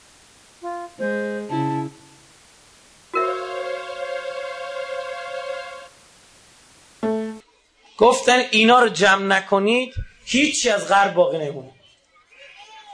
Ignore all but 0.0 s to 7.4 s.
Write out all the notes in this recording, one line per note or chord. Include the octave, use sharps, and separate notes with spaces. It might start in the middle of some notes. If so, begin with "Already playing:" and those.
F4
G#3 C5
C#3 E4 A5
F#4 A#4 C5 C#5 E5 F5
A3